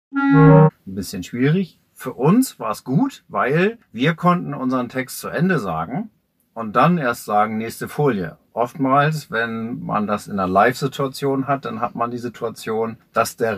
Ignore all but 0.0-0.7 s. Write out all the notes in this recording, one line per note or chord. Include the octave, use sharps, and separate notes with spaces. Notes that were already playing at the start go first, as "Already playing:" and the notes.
C#4
D#3
F#3